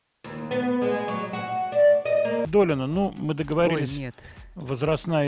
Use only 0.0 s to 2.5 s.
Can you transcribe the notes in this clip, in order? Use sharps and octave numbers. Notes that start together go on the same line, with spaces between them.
D#2
B3
G#3
F#3
F#4
D4
D#5
A#3